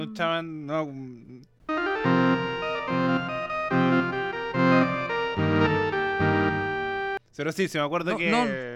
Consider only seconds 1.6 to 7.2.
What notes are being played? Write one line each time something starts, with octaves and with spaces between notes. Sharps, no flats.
D#4
F4
G4
A4
C3 F3 C4 A#4
D#5
D5
C3 F3 C4 C5
F5
D#5
D#5
C3 F3 C4 G4
F4
G4
A#4
C3 F3 C4 C5
D#5
D5
A#4
G2 D#3 A#3
A#4
A4
G4
G2 D#3 A#3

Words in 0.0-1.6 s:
un. No, mm,